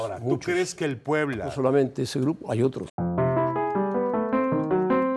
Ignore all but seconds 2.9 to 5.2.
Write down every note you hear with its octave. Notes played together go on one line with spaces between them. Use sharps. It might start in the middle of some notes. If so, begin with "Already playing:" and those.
F2
C3
E4
G#4
G3
B3
A3
C4
D#3
F#3
C4